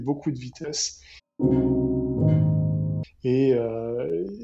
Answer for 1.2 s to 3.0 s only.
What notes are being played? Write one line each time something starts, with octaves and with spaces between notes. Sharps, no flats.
C#2 C3 F#3 C4 D#4
A#1 G#2 D#3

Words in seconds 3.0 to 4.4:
Et euh,